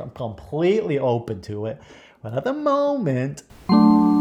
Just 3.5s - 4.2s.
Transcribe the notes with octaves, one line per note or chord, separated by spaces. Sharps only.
F#3 A3 D4 C6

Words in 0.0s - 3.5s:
I'm completely open to it. But at the moment,